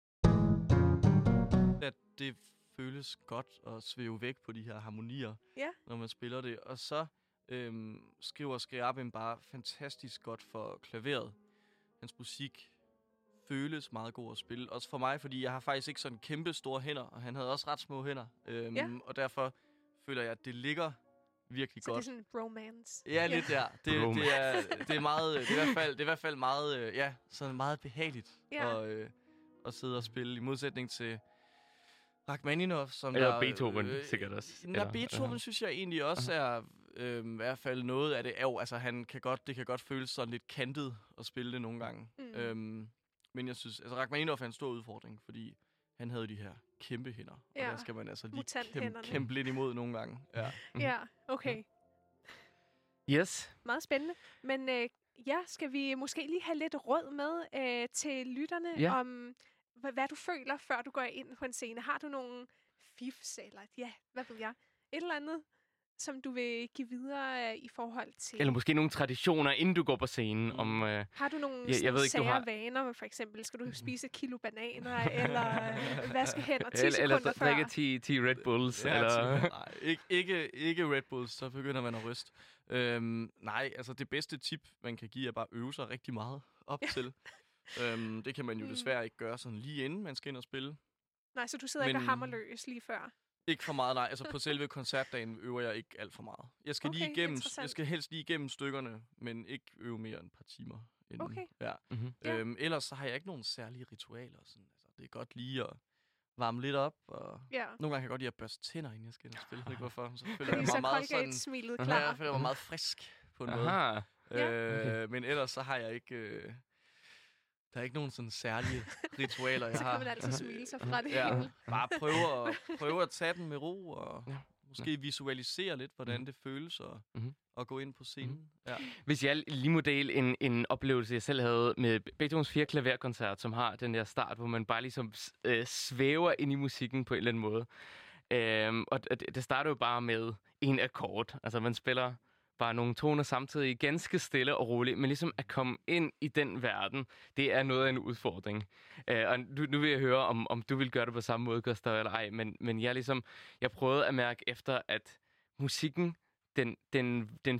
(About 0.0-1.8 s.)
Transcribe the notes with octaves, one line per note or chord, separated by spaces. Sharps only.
G1 A2 E3 G#3
F2 A#2 C#3 F3
G#2 D3 F#3 G3
E1 A#2 F#3 A#3
E1 B2 F#3